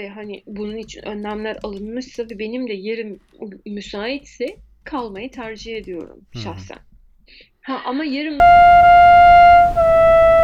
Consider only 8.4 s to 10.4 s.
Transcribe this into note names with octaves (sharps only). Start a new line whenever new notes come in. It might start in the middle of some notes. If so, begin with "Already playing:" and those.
Already playing: F5
F5
E5